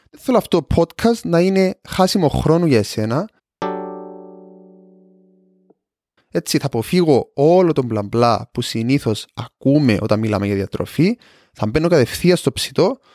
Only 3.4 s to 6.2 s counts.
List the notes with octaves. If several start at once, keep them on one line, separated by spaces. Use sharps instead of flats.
F#3 D4 G4 A4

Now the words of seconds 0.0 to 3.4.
Δεν θέλω αυτό το podcast να είναι χάσιμο χρόνο για εσένα.